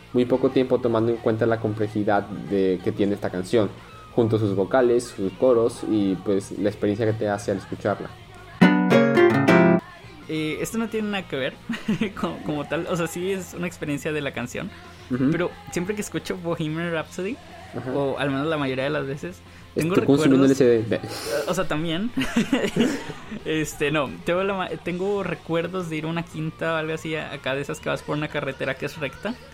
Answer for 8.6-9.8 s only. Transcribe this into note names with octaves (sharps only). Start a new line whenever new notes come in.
F#3 B3 D4
C#3 A#3 G#4 C5 C#5
A2 F4 G4
A2 C#3
G#2 C3 F3 G#3 E4 G4